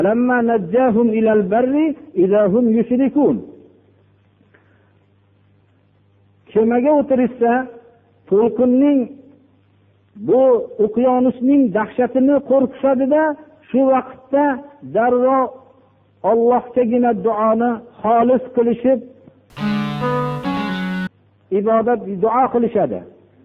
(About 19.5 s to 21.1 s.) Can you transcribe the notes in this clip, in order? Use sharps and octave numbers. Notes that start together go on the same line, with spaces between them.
D3 G#3
B3
F#3 C#4
G#3
F#3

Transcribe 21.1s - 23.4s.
ibodat duo qilishadi.